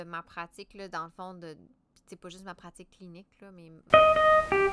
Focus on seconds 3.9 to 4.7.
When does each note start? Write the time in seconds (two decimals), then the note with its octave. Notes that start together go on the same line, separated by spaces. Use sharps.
3.94 D#5
4.16 D#5
4.52 G4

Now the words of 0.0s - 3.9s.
ma pratique, là, dans le fond, de. C'est pas juste ma pratique clinique, là, mais